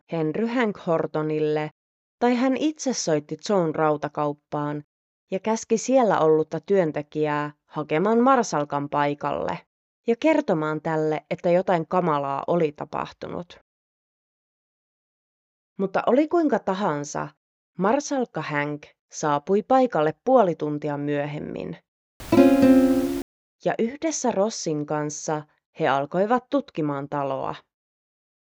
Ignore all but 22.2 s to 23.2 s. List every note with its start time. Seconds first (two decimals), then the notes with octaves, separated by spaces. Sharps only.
22.32 E4
22.37 C4 C#4 F4
22.62 C4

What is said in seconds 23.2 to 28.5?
ja yhdessä Rossin kanssa he alkoivat tutkimaan taloa.